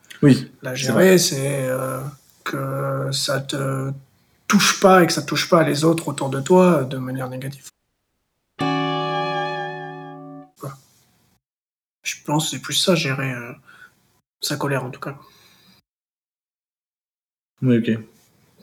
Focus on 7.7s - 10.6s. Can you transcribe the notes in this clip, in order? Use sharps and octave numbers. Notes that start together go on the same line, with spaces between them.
D#3 C#4 F#4 D5 G#5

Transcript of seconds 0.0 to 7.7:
oui, la gérer, c'est euh, que ça te touche pas et que ça touche pas les autres autour de toi de manière négative,